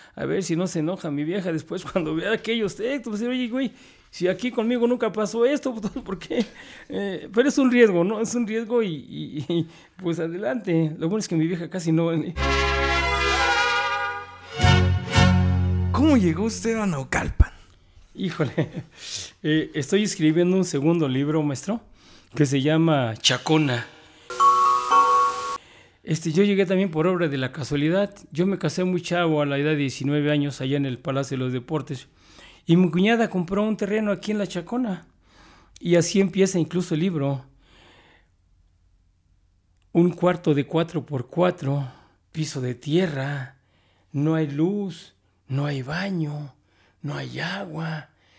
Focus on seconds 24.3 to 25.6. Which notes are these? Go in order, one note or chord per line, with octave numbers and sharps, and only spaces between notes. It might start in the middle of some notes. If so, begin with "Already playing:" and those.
Already playing: F#4 B4
C#6 E6
B5 D#6
C#4 G#4 B4 A#5 C#6